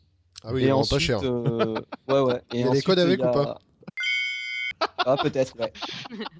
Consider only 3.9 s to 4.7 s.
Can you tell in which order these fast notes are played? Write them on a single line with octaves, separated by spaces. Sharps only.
C7 F#6 G7 C#7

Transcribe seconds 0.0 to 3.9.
Ah oui, et il ensuite, pas cher. euh, ouais, ouais. Et Il y a des ensuite, codes avec il y a- ou pas